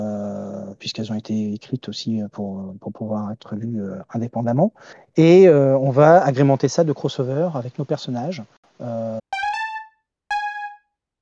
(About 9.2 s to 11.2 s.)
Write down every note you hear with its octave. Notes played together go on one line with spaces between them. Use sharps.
G5
G#5
A5
G#5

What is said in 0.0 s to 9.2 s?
puisqu'elles ont été écrites aussi pour, pour pouvoir être lues indépendamment. Et on va agrémenter ça de crossover avec nos personnages